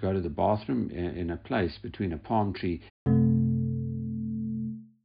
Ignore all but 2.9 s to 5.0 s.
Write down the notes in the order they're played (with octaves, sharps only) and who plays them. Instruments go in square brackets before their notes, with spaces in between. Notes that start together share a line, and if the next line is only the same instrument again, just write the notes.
[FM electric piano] F#2 C3 A3